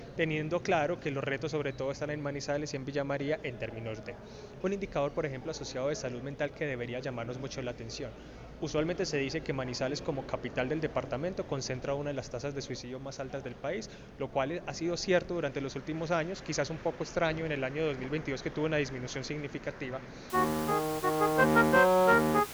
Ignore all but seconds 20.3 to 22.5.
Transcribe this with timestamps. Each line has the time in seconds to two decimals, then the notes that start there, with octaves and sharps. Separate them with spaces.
20.32 D#2 F#4
20.68 D#3 G#4
21.02 D#3 F#4
21.20 G#4
21.38 D#2 C5
21.56 A#4
21.73 F#3 C5
22.07 D#2 A#4
22.34 G#4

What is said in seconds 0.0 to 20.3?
teniendo claro que los retos sobre todo están en Manizales y en Villa María en términos de un indicador, por ejemplo, asociado de salud mental que debería llamarnos mucho la atención. Usualmente se dice que Manizales como capital del departamento concentra una de las tasas de suicidio más altas del país, lo cual ha sido cierto durante los últimos años, quizás un poco extraño en el año 2022 que tuvo una disminución significativa,